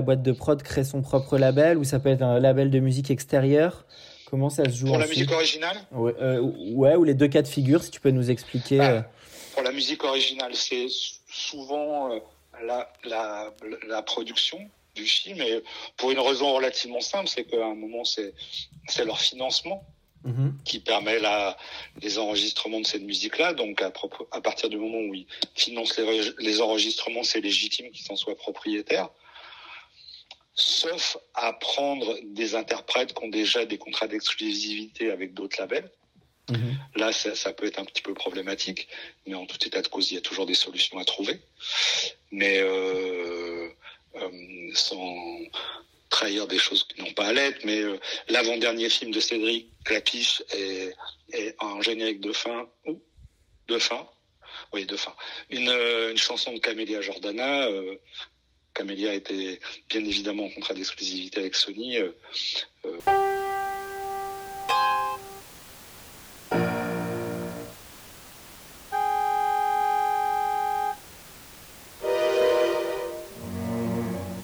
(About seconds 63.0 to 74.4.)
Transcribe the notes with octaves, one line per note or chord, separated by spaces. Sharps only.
G4
C5 G#5
A#1 G2 F3 A#3 A#4 F#5
G#4 G5
F4 G4 A#4 B4 D5 D#5
F#2 A#2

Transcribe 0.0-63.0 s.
boîte de prod crée son propre label ou ça peut être un label de musique extérieure. Comment ça se joue Pour la musique originale ouais, ouais, ou les deux cas de figure, si tu peux nous expliquer. Bah, pour la musique originale, c'est souvent euh, la, la, la, production du film et pour une raison relativement simple, c'est qu'à un moment c'est leur financement mhm. qui permet la, les enregistrements de cette musique-là. Donc à, à partir du moment où ils financent les, les enregistrements, c'est légitime qu'ils en soient propriétaires. Sauf à prendre des interprètes qui ont déjà des contrats d'exclusivité avec d'autres labels. Mhm. Là, ça, peut être un petit peu problématique, mais en tout état de cause, il y a toujours des solutions à trouver. Mais euh, euh, sans trahir des choses qui n'ont pas à l'être, mais euh, l'avant-dernier film de Cédric Clapiche est, est un générique de fin, ou de fin, oui, de fin. Une, chanson de Camélia Jordana. Camélia était bien évidemment en contrat d'exclusivité avec Sony.